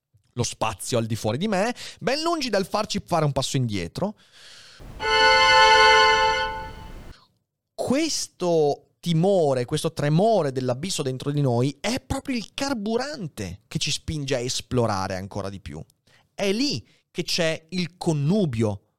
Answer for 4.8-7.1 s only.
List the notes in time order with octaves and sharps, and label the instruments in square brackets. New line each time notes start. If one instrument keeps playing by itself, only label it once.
[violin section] A4 C5 C6 F#6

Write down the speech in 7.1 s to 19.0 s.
Questo timore, questo tremore dell'abisso dentro di noi è proprio il carburante che ci spinge a esplorare ancora di più. È lì che c'è il connubio